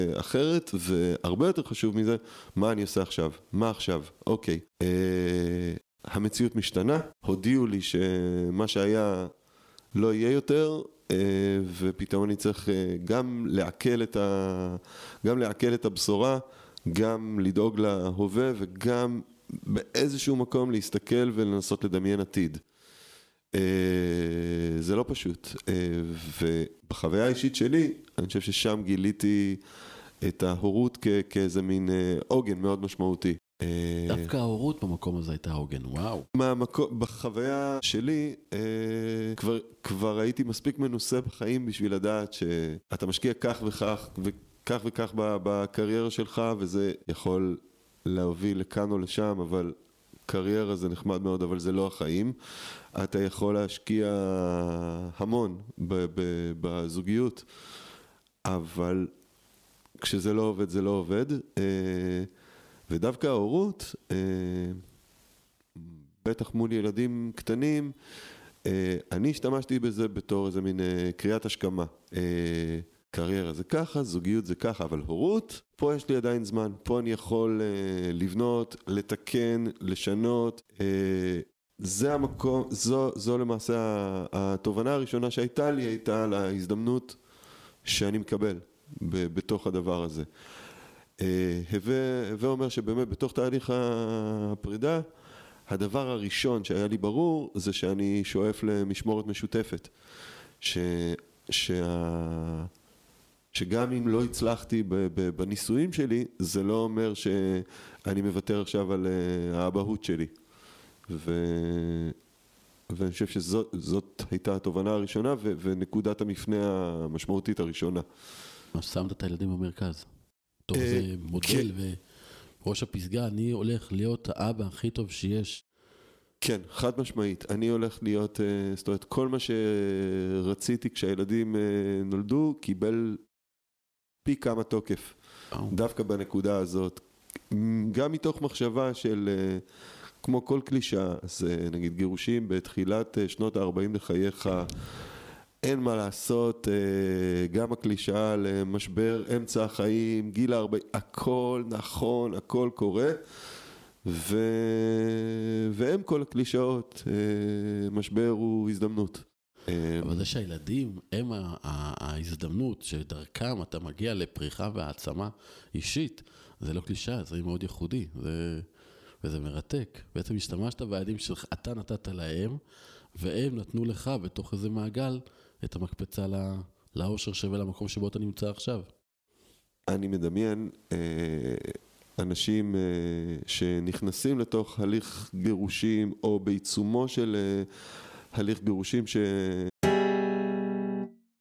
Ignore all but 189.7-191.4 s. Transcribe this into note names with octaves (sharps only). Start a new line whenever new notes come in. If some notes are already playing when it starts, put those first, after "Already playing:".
B2 G3 G#4 E5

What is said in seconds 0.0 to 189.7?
אחרת, והרבה יותר חשוב מזה, מה אני עושה עכשיו? מה עכשיו? אוקיי. המציאות משתנה, הודיעו לי שמה שהיה לא יהיה יותר, אה, ופתאום אני צריך אה, גם לעכל את, ה... גם לעכל את הבשורה, גם לדאוג להווה וגם באיזשהו מקום להסתכל ולנסות לדמיין עתיד. אה, זה לא פשוט, ובחוויה האישית שלי, אני חושב ששם גיליתי את ההורות כ- כאיזה מין עוגן מאוד משמעותי. אה, דווקא ההורות במקום הזה הייתה עוגן, וואו. מהמקום, בחוויה שלי, אה, כבר, הייתי מספיק מנוסה בחיים בשביל לדעת שאתה משקיע כך וכך וכך וכך בקריירה שלך, וזה יכול להוביל לכאן או לשם, אבל קריירה זה נחמד מאוד, אבל זה לא החיים. אתה יכול להשקיע המון בזוגיות, אבל כשזה לא עובד, זה לא עובד. ודווקא ההורות, אה, בטח מול ילדים קטנים, אה, אני השתמשתי בזה בתור איזה מין אה, קריאת השכמה. אה, קריירה זה ככה, זוגיות זה ככה, אבל הורות, פה יש לי עדיין זמן, פה אני יכול אה, לבנות, לתקן, לשנות. אה, זה המקום, זו, זו למעשה התובנה הראשונה שהייתה לי, הייתה על ההזדמנות שאני מקבל ב- בתוך הדבר הזה. אה, הווה אומר שבאמת בתוך תהליך הפרידה, הדבר הראשון שהיה לי ברור זה שאני שואף למשמורת משותפת. ש, שה, שגם אם לא הצלחתי בנישואים שלי, זה לא אומר שאני מוותר עכשיו על אה, האבהות שלי. ו... ואני חושב שזאת זאת הייתה התובנה הראשונה ו, ונקודת המפנה המשמעותית הראשונה. ממש שמת את הילדים במרכז. טוב, אה, זה מודל כן. וראש הפסגה, אני הולך להיות האבא הכי טוב שיש. כן, חד משמעית. אני הולך להיות, אה, זאת אומרת, כל מה שרציתי כשהילדים אה, נולדו, קיבל פי כמה תוקף, וואו. דווקא בנקודה הזאת. גם מתוך מחשבה של, אה, כמו כל קלישה, זה נגיד גירושים בתחילת שנות ה-40 לחייך, אין מה לעשות, אה, גם הקלישאה למשבר אמצע החיים, גיל ה-40, הכל נכון, הכל קורה. ו... והם כל הקלישאות, אה, משבר הוא הזדמנות. אה, אבל זה שהילדים הם ההזדמנות שדרכם אתה מגיע לפריחה והעצמה אישית, זה לא קלישאה, זה מאוד ייחודי, זה, וזה מרתק. בעצם השתמשת בילדים שלך, אתה נתת להם, והם נתנו לך בתוך איזה מעגל את המקפצה ל- לאושר שווה למקום שבו אתה נמצא עכשיו. אני מדמיין אה, אנשים אה, שנכנסים לתוך הליך גירושים, או בעיצומו של אה, הליך גירושים